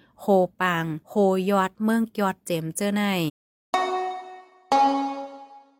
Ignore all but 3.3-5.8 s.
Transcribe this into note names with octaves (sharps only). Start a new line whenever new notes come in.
F#4
C#4